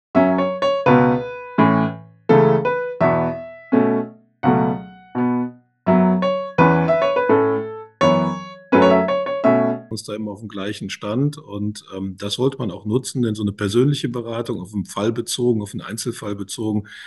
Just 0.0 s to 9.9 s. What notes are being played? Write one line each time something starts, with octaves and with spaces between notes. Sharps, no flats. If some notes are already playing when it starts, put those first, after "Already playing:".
F#2 F#3 C#4 E5
C#5
C#5
C#2 B2 B3 B4
A2 E3 C#4
C#2 C#3 E3 A3 A4
B4
E2 B2 B3 E5
B2 A3 C#4
C#2 B2 F#3 A3 F#5
B2 B3
F#2 F#3 B3 E5
C#5
E2 E3 C#4 B4
E5
C#5
B4
A2 A3 C#4 A4
F#2 E3 B3 C#5
F#2 F#3 A3 C#4 B4
C#5
E5
C#5
C#5
B2 A3 C#4 E5